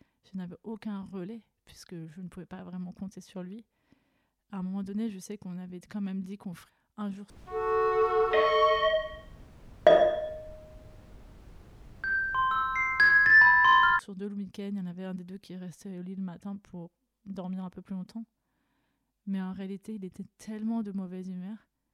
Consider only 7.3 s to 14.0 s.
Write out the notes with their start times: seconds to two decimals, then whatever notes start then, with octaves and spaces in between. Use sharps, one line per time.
7.52 F#4 A4
8.34 D#5 C#6
9.87 D#5
12.04 G6
12.35 C6
12.51 E6
12.76 C7
13.00 G#6
13.26 A6
13.41 B5
13.64 C6
13.83 F6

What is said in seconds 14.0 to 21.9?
sur deux le week-end. Il y en avait un des deux qui restait au lit le matin pour dormir un peu plus longtemps. Mais en réalité, il était tellement de mauvaise humeur